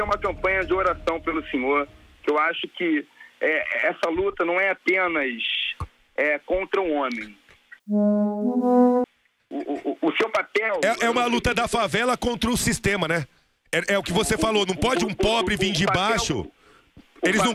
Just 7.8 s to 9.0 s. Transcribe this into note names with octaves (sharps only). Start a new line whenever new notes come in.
G#3
B3
B3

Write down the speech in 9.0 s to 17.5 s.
O, o, o seu papel. É, é, uma luta da favela contra o sistema, né? É, é o que você o, falou, não pode um pobre vir de papel, baixo. Eles não